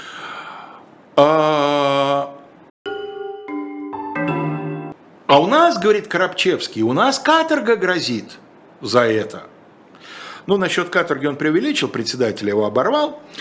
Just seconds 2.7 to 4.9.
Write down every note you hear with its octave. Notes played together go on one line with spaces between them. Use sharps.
G4 G#4
D4
A5
E3 A#3 D4 C#5
D#3 C#4 F4 G4 B5